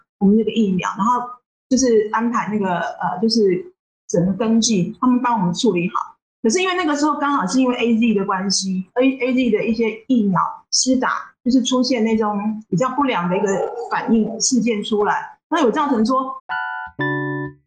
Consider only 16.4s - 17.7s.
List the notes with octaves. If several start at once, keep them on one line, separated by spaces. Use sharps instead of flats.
F#5 A5 B5 F6 F#6
C#3 D4 F#4 B5 A6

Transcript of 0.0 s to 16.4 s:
我们这个疫苗，然后。就是安排那个呃，就是整个登记，他们帮我们处理好。可是因为那个时候刚好是因为 A Z 的关系，A A Z 的一些疫苗 施打，就是出现那种比较不良的一个反应事件出来，那有造成说，